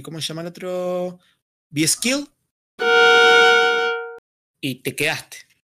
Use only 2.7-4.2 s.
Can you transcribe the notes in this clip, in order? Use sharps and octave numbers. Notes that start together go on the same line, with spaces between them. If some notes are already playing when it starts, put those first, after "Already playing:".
A#4 F#5